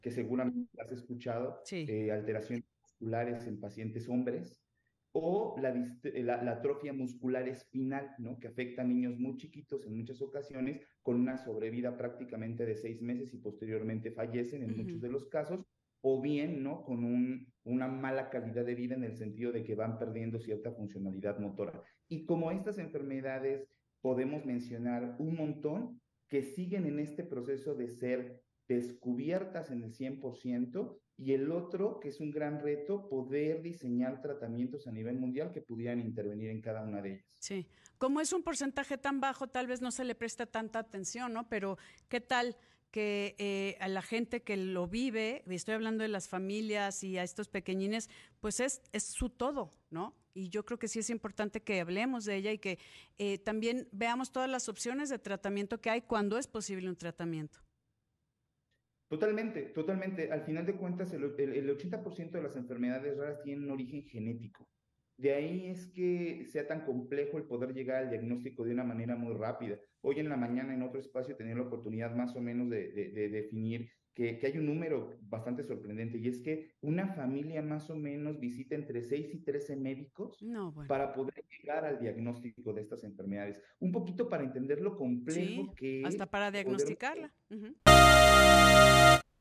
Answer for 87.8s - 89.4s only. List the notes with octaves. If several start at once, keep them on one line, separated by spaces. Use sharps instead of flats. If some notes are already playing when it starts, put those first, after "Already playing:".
C2 D#5 F5